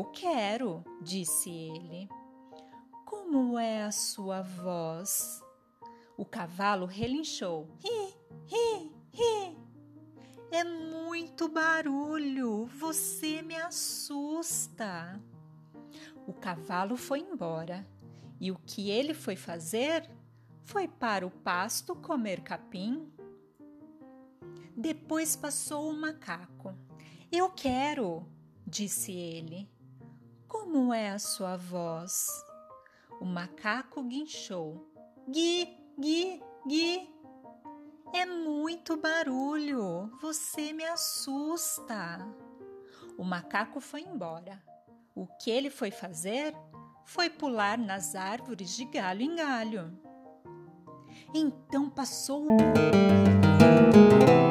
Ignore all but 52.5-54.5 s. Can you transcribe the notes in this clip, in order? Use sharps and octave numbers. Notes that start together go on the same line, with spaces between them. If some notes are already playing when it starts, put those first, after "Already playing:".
Already playing: A3
D#2
D#3
G3
G2
G2
D#3
E3 A#3
D2
G#3 A#3
C3
C4
E3 B3